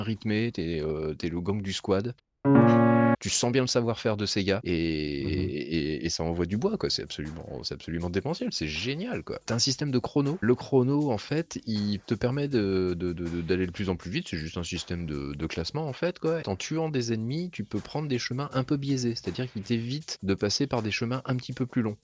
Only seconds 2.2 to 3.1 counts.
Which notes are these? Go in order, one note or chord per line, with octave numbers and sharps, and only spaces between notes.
C#3
A#2 C#4